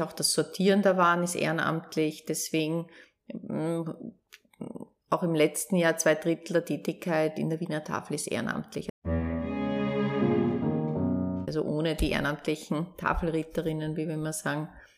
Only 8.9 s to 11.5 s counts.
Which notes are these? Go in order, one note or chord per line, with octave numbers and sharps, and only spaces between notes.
E2
C#3 G#3 G#4
G1 A#2 F3
D#3 A#3
F#2 B2